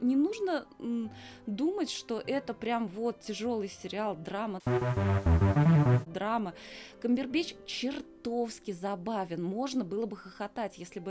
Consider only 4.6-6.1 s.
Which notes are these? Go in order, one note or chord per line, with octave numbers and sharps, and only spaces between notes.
B2
B2
G2
E2
G2
D3
E3
D3
B2